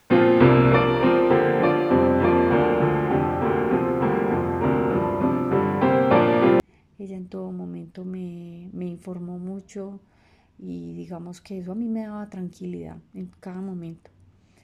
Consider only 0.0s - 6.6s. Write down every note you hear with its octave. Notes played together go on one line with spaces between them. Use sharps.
A#2 F3 C4 F4
C2 C3 A#3 D4
F3 D4 A#4 D5
F3 C4 A#4
D3 A#3 G4 C5
F3 D4 F4 D5
F2 C3 G3 C4
F2 F3 A#3 F4 D5
D2 D3 A#3 D4
D2 D3 F3
F2 C3 F3 D4 G4
D2 D3 A#3 G4
C3 F3 C4 F4
D2 D3 G3 A#3 G4
F2 C3 F3
D2 C3 A#3 D4 A#4
G2 F3 D4
C3 F3 D4
G2 D3 G3 D4
C3 A#3 G4 C5
A#2 F3 D4 A#4 D5
C3 G3 C4 F4